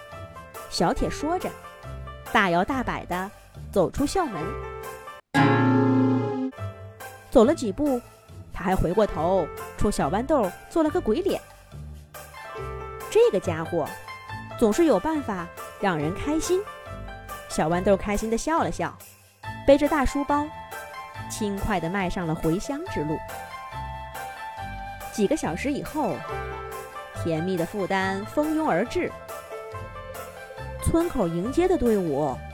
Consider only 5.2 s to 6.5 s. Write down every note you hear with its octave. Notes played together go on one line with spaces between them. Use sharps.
A#2 D3 C4 C#4 G#4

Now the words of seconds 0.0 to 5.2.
小铁说着，大摇大摆地走出校门，